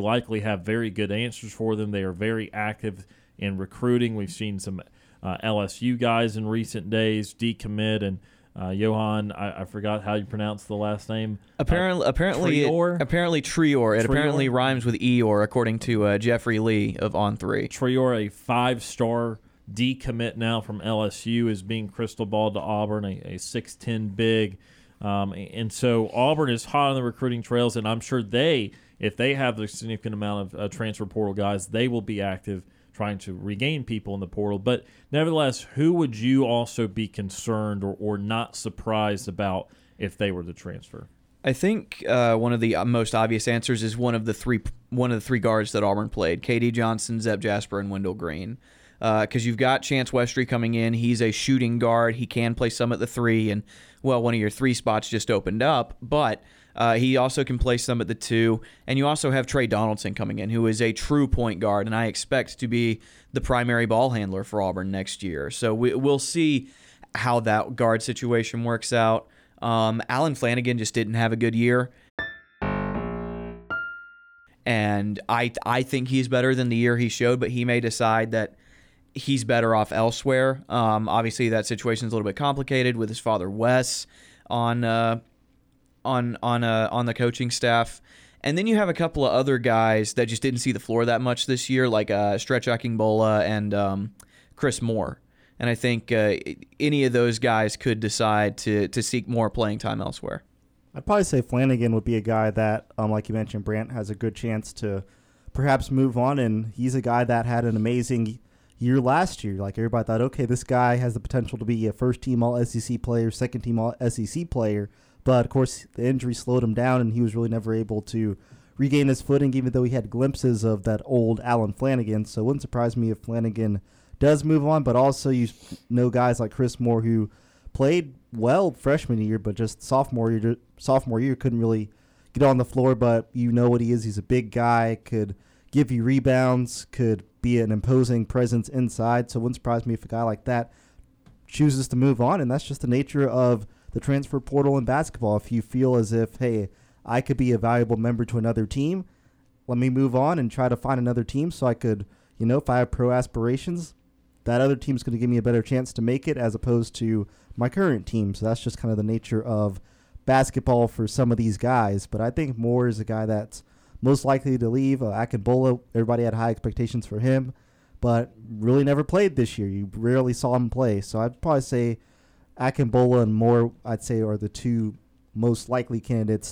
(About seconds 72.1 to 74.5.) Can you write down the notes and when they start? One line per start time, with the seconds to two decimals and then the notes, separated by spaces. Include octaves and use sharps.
72.19 A6
72.62 G1
72.95 A#1
73.70 F6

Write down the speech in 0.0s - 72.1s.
likely have very good answers for them. They are very active in recruiting. We've seen some uh, LSU guys in recent days decommit and. Uh, Johan, I, I, forgot how you pronounce the last name. Apparently, uh, apparently, Traore? It, apparently Traore. It Traore? apparently rhymes with Eeyore, according to uh, Jeffrey Lee of On Three. Traore, a five-star decommit now from LSU is being crystal balled to Auburn, a, a 6'10 big. Um, and so Auburn is hot on the recruiting trails, and I'm sure they, if they have a significant amount of uh, transfer portal guys, they will be active trying to regain people in the portal. But nevertheless, who would you also be concerned or, or not surprised about if they were to transfer? I think uh, one of the most obvious answers is one of the three one of the three guards that Auburn played: K.D. Johnson, Zep Jasper, and Wendell Green. because you've got Chance Westry coming in. He's a shooting guard. He can play some at the three, and well, one of your three spots just opened up, but uh, he also can play some at the two. And you also have Tre Donaldson coming in, who is a true point guard, and I expect to be the primary ball handler for Auburn next year. So we, we'll see how that guard situation works out. Um, Allen Flanigan just didn't have a good year,